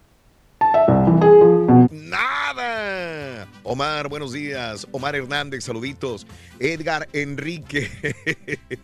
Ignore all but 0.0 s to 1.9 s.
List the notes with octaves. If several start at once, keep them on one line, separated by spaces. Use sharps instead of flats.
A5
E5
C2
E3
G#4
F3
B2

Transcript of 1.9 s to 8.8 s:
¡Nada! Omar, buenos días. Omar Hernández, saluditos. Edgar Enrique.